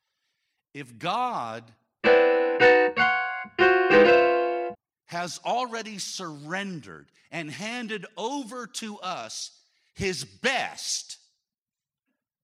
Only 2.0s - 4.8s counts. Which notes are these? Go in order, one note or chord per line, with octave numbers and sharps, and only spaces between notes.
B3 C4 D4 E4 D5
D#4 F#4 B4 F#5 A5
C#5 F5 F#5 C6
F4 F#4 C5
G#3 B3 D#4 E4 G4 C5
C#4 F4 B4 C5 E5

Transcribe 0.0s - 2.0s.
if God